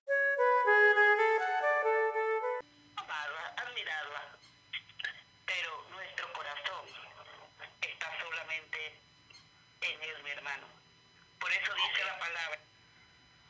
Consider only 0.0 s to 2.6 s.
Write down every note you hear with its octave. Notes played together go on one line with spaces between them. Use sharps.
C#5
B4
G#4
G#4
A4
F#5
D5
A4
A4
B4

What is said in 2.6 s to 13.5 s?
amarla, admirarla, pero nuestro corazón está solamente en Él, mi hermano. Por eso dice la palabra,